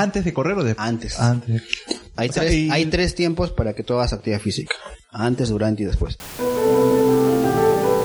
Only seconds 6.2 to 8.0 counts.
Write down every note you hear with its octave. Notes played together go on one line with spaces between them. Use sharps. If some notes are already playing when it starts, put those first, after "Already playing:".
B2 B4
A4
C2
B4
C3 A4
G4
A3
F4
A1 G4
A4
G3 A4
B4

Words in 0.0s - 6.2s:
¿Antes de correr o después? Antes. Antes. Hay, o sea, tres, y- hay tres tiempos para que tú hagas actividad física. Antes, durante y después.